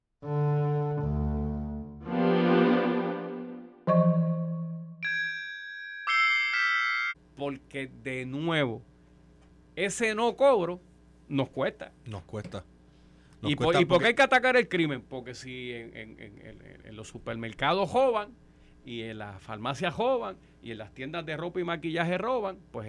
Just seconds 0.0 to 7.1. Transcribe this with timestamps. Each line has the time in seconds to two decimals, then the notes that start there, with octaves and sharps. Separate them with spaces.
0.25 D3
1.03 D2
2.05 F3 A#3 B3 D4 G4
3.87 E3 F3 D#5 C#6
5.03 G6 G#6 D7
6.07 D6 E6 G6 C7 C#7 G7
6.53 F6 G6 B6 E7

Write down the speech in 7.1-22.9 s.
porque de nuevo, ese no cobro nos cuesta. Nos cuesta. ¿Y, por, qué hay que atacar el crimen? Porque si en, en los supermercados jovan, y en las farmacias roban y en las tiendas de ropa y maquillaje roban, pues